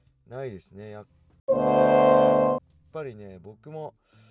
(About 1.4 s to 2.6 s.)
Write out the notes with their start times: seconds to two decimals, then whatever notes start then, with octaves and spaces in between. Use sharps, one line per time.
1.50 D2 B2 C5